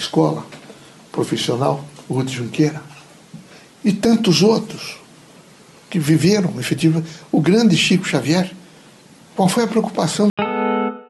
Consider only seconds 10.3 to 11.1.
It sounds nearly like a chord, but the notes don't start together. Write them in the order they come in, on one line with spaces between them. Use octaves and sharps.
G#3 A4 B3